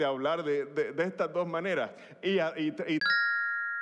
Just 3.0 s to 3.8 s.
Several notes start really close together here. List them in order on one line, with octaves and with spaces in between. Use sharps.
G#6 F6 A#6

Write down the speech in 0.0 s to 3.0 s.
hablar de, estas dos maneras y, y,